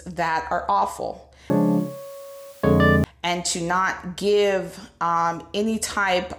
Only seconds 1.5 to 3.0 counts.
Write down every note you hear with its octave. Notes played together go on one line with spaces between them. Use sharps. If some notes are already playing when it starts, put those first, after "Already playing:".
Already playing: C#3 F3 G#3 D4 C#5
F2 D3 G#3 C#5
D5